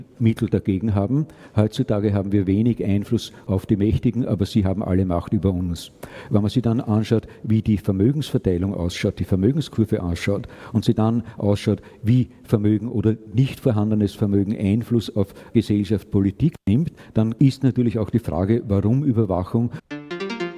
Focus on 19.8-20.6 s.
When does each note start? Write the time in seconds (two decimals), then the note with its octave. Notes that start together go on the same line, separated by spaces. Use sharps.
19.91 D3 D4
20.11 F3 F4
20.20 G3 G4
20.30 A#3 A#4
20.40 F3 F4